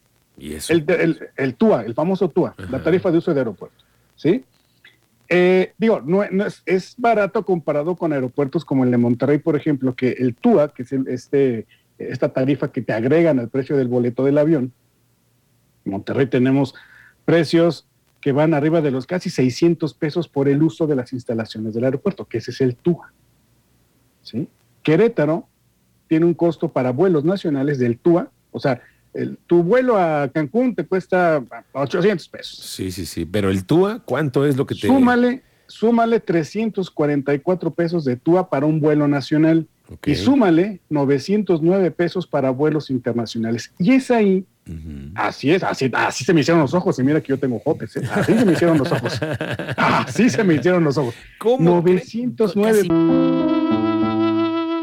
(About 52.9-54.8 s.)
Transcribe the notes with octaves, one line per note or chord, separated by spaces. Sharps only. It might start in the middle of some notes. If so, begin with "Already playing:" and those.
Already playing: E3 E4
C4
D#4
A2
A2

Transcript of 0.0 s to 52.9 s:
¿Y eso? El, el, el TUA, el famoso TUA, la tarifa de uso de aeropuerto. ¿Sí? Eh, digo, no, es, barato comparado con aeropuertos como el de Monterrey, por ejemplo, que el TUA, que es este, esta tarifa que te agregan al precio del boleto del avión. Monterrey tenemos precios que van arriba de los casi 600 pesos por el uso de las instalaciones del aeropuerto, que ese es el TUA. ¿sí? Querétaro tiene un costo para vuelos nacionales del TUA, o sea, tu vuelo a Cancún te cuesta 800 pesos. Sí, sí, sí. Pero el TUA, ¿cuánto es lo que te. Súmale, súmale 344 pesos de TUA para un vuelo nacional. Y súmale 909 pesos para vuelos internacionales. Y es ahí, así es, así, así se me hicieron los ojos. Y mira que yo tengo jotes, ¿eh? así se me hicieron los ojos. Así se me hicieron los ojos. ¿Cómo? 909 pesos.